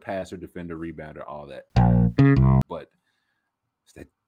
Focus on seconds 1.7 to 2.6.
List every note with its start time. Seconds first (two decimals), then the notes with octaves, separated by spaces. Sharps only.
1.76 A#1
2.19 C#3
2.36 C2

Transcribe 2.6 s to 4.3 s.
But it's that